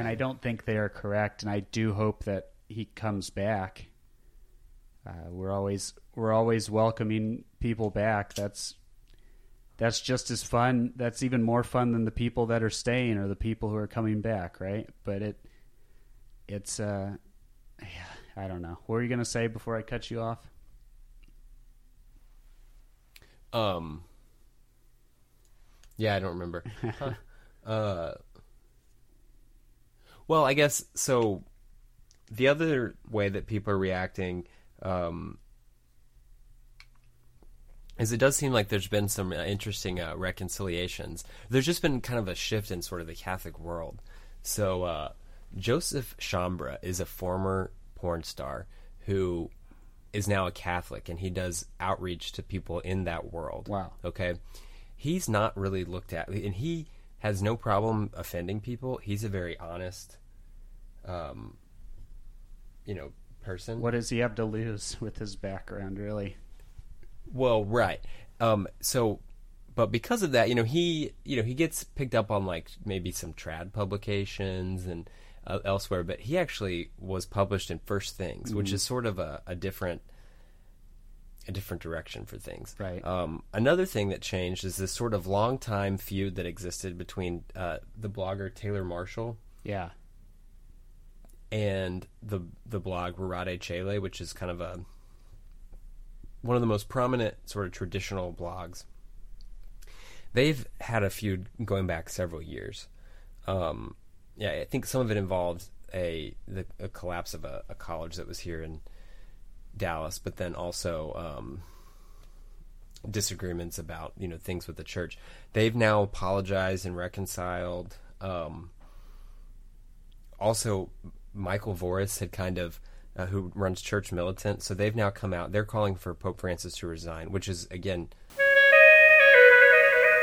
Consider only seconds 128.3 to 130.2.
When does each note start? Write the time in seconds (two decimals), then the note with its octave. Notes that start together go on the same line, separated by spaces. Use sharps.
128.39 C#5
128.56 C#5
128.72 D#5
129.10 D#5
129.19 C#5
129.34 B4
129.50 B4
129.62 C#5
129.72 D#5
129.83 C#5
129.92 B4
130.03 D#5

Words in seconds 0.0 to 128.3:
And I don't think they are correct and I do hope that he comes back. Uh, we're always we're always welcoming people back. That's that's just as fun. That's even more fun than the people that are staying or the people who are coming back, right? But it, it's, uh, yeah, I don't know. What were you going to say before I cut you off? um yeah, I don't remember. Huh. uh well, I guess so the other way that people are reacting um is it does seem like there's been some uh, interesting uh, reconciliations. There's just been kind of a shift in sort of the Catholic world. So uh, Joseph Sciambra is a former porn star who is now a Catholic, and he does outreach to people in that world. Wow. Okay, he's not really looked at, and he has no problem offending people. He's a very honest, um, you know, person. What does he have to lose with his background, really? Well, right. Um, so, but because of that, you know, he, you know, he gets picked up on like maybe some trad publications and uh, elsewhere, but he actually was published in First Things, which is sort of a, a different, a different direction for things. Right. Um, another thing that changed is this sort of long time feud that existed between uh, the blogger Taylor Marshall Yeah. And the the blog Rorate Caeli, which is kind of a one of the most prominent sort of traditional blogs. They've had a feud going back several years. Um, yeah, I think some of it involved a the a collapse of a, a college that was here in Dallas, but then also um, disagreements about you know things with the church. They've now apologized and reconciled. Um, also, Michael Voris had kind of uh, who runs Church Militant, so they've now come out. They're calling for Pope Francis to resign, which is again,